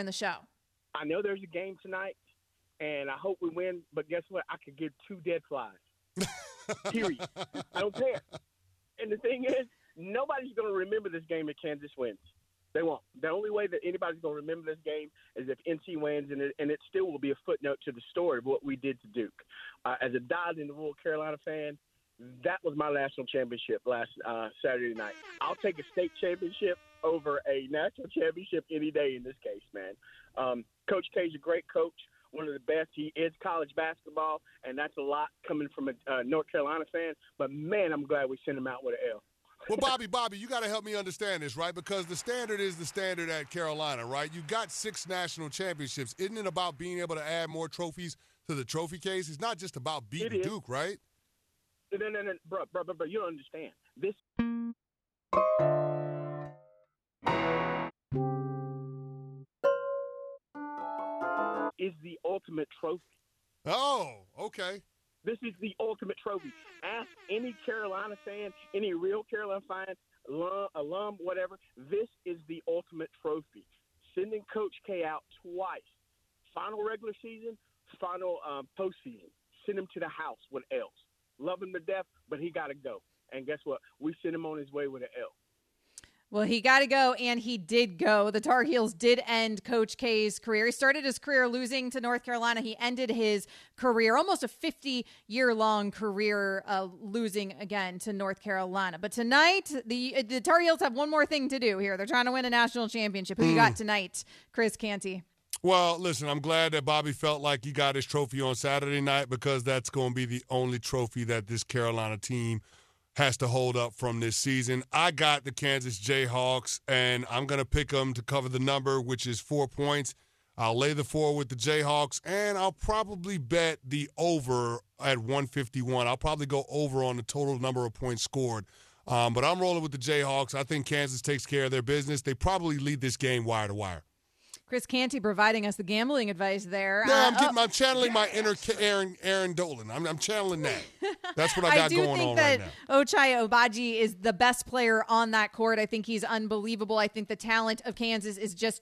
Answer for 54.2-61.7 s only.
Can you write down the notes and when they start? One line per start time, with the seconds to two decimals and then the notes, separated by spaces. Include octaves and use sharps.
54.39 A#3
55.33 C5 D#5 C6 C#6
55.59 D3 F4 E5
57.26 C#2 B2 E3 F#4 B4 C#5 A#5
58.12 C#3 C4 G4
59.64 B4 C#5 C6
60.55 D4
60.77 E5 G#5
60.98 C#6
61.21 F4 G#4 A4 C5
61.37 E3 G#3 A5
61.54 D4 G#4 B4 C#5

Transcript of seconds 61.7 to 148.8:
is the ultimate trophy. Oh, okay. This is the ultimate trophy. Ask any Carolina fan, any real Carolina fan, alum, alum, whatever. This is the ultimate trophy. Sending Coach K out twice final regular season, final um, postseason. Send him to the house with L's. Love him to death, but he got to go. And guess what? We sent him on his way with an L. Well, he got to go, and he did go. The Tar Heels did end Coach K's career. He started his career losing to North Carolina. He ended his career, almost a 50 year long career, uh, losing again to North Carolina. But tonight, the the Tar Heels have one more thing to do here. They're trying to win a national championship. Who mm. you got tonight, Chris Canty? Well, listen, I'm glad that Bobby felt like he got his trophy on Saturday night because that's going to be the only trophy that this Carolina team has to hold up from this season. I got the Kansas Jayhawks, and I'm going to pick them to cover the number, which is four points. I'll lay the four with the Jayhawks, and I'll probably bet the over at 151. I'll probably go over on the total number of points scored. Um, but I'm rolling with the Jayhawks. I think Kansas takes care of their business. They probably lead this game wire to wire. Chris Canty providing us the gambling advice there. Uh, I'm, getting, oh. I'm channeling my inner Erin Erin Dolan. I'm, I'm channeling that. That's what I got I do going think on that right now. Ochai Agbaji is the best player on that court. I think he's unbelievable. I think the talent of Kansas is just